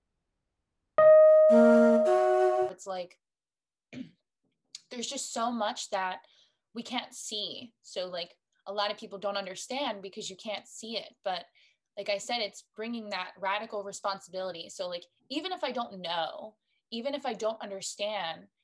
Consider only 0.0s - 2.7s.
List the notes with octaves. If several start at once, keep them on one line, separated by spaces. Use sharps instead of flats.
D#5
A#3
F#4